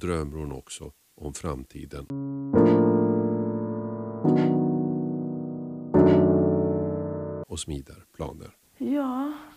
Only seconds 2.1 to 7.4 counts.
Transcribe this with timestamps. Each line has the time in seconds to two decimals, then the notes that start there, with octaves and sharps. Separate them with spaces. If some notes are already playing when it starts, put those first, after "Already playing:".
Already playing: C#3
2.53 A2 F3 A#3 D4
4.24 D#3 F#3 B3 D4
5.94 F#2 D#3 F#3 A3 D4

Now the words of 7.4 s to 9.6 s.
och smider planer. Ja,